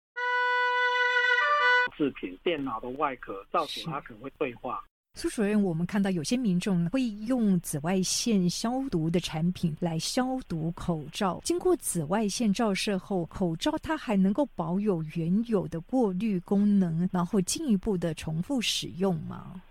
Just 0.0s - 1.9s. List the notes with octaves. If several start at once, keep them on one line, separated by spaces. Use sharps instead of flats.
B4
D5
B4